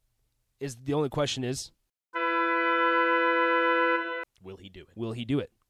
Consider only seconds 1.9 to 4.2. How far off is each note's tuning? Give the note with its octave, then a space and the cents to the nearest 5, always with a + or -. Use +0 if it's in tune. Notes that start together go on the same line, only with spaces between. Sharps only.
E4 +30 B4 +20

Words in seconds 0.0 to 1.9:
is the only question is